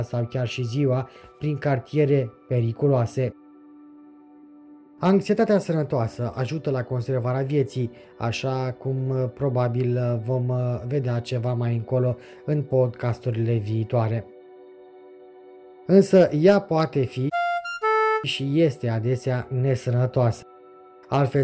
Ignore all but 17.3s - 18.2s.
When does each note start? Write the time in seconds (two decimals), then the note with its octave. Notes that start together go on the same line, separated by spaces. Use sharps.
17.32 F5
17.65 F6
17.83 A4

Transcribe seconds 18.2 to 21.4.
și este adesea nesănătoasă. Altfel